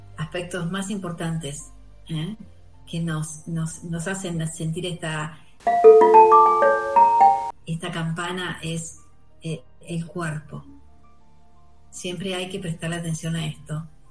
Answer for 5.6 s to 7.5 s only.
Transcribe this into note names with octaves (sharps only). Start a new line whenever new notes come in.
F5
A4
F4
A5
D6
G#5
C#5
A#5
G5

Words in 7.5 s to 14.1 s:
esta campana es eh, el cuerpo. Siempre hay que prestarle atención a esto.